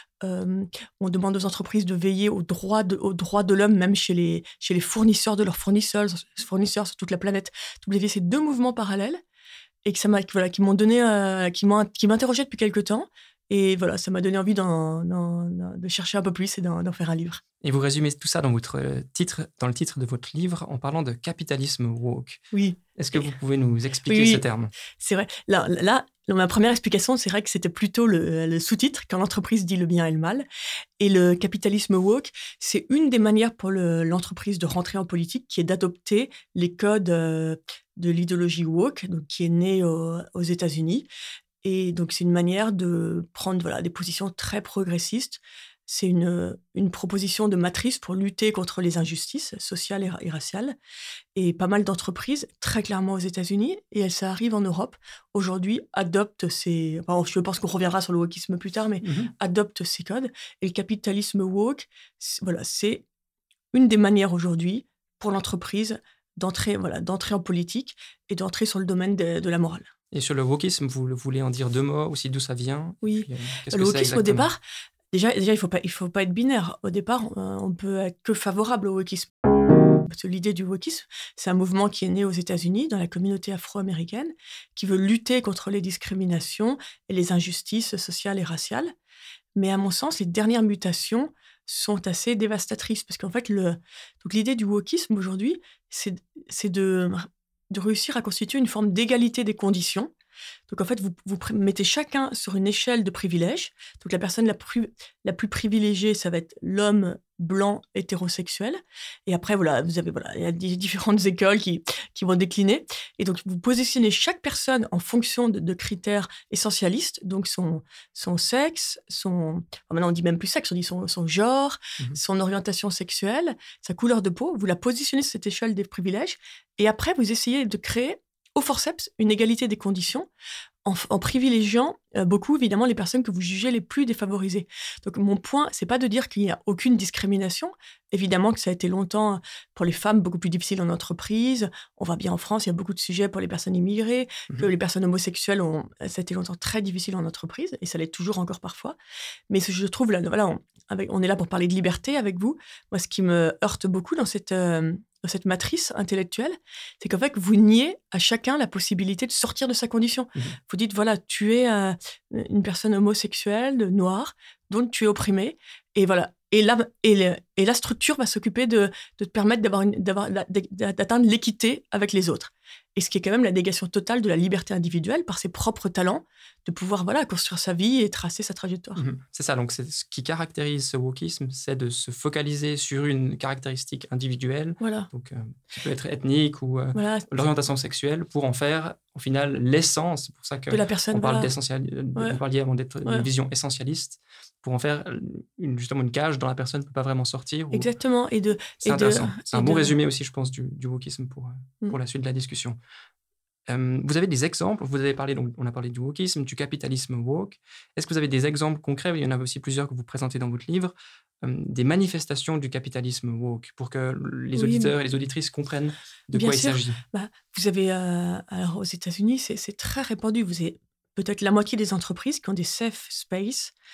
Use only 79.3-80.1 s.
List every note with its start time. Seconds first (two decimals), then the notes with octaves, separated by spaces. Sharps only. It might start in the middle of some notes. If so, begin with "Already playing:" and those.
79.44 C#2
79.68 C3 D#3 F#3 A#3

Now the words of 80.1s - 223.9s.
Parce que l'idée du wokisme, c'est un mouvement qui est né aux États-Unis, dans la communauté afro-américaine, qui veut lutter contre les discriminations et les injustices sociales et raciales. Mais à mon sens, les dernières mutations sont assez dévastatrices. Parce qu'en fait, l'idée du wokisme aujourd'hui, c'est de, de réussir à constituer une forme d'égalité des conditions donc en fait, vous, vous mettez chacun sur une échelle de privilèges. Donc la personne la plus, la plus privilégiée, ça va être l'homme blanc hétérosexuel. Et après, voilà, vous avez, voilà, il y a différentes écoles qui, qui vont décliner. Et donc, vous positionnez chaque personne en fonction de, critères essentialistes. Donc, son, son sexe, son, maintenant on dit même plus sexe, on dit son, son genre, mmh son orientation sexuelle, sa couleur de peau. Vous la positionnez sur cette échelle des privilèges. Et après, vous essayez de créer au forceps une égalité des conditions en, privilégiant euh, beaucoup évidemment les personnes que vous jugez les plus défavorisées. Donc mon point, c'est pas de dire qu'il n'y a aucune discrimination. Évidemment que ça a été longtemps pour les femmes beaucoup plus difficile en entreprise. On voit bien en France, il y a beaucoup de sujets pour les personnes immigrées, mmh que les personnes homosexuelles ont, ça a été longtemps très difficile en entreprise et ça l'est toujours encore parfois. Mais je trouve là, voilà, on, avec, on est là pour parler de liberté avec vous. Moi, ce qui me heurte beaucoup dans cette euh, cette matrice intellectuelle, c'est qu'en fait, vous niez à chacun la possibilité de sortir de sa condition. Mmh vous dites, voilà, tu es euh, une personne homosexuelle, noire, donc tu es opprimé. Et voilà. Et la, et, et la structure va s'occuper de, de, te permettre d'atteindre l'équité avec les autres et ce qui est quand même la négation totale de la liberté individuelle par ses propres talents, de pouvoir voilà construire sa vie et tracer sa trajectoire. Mhm. C'est ça, donc c'est ce qui caractérise ce wokisme, c'est de se focaliser sur une caractéristique individuelle, voilà. donc euh, ça peut être ethnique ou euh, l'orientation sexuelle, pour en faire au final l'essence. C'est pour ça que de la personne, on parle d'essentiel, euh, vous parliez avant d'être une vision essentialiste, pour en faire une, justement une cage dont la personne ne peut pas vraiment sortir. Exactement. Et de, c'est intéressant. C'est un bon résumé aussi, je pense, du, du wokisme pour, mm. pour la suite de la discussion. Euh, vous avez des exemples Vous avez parlé, donc, on a parlé du wokisme, du capitalisme woke. Est-ce que vous avez des exemples concrets? Il y en a aussi plusieurs que vous présentez dans votre livre, euh, des manifestations du capitalisme woke, pour que les auditeurs et les auditrices comprennent de quoi il s'agit? Bah, vous avez, alors aux États-Unis, c'est très répandu. Vous avez peut-être la moitié des entreprises qui ont des safe space